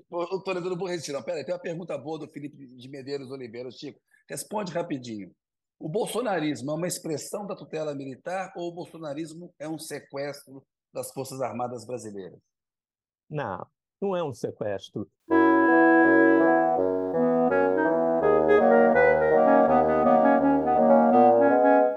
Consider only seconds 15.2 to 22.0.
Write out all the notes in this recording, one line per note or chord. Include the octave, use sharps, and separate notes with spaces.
F#2 E4
B3
E3
F#2
E3 B3
F#2
E3 B3
F#2 C#4
D#4
E3 B3
D#2 G#4
G#4
D#3 F#3 A#3
A#4
D#2 B4
A#4
D#3 F#3 A#3
C#4
D#2 B3
B3
D#3 F#3 A#3 B3
C#4
D#2 C#4
B3
D#3 F#3 A#3
C#4
A#2 B3
C#4
G#3 B3
C#4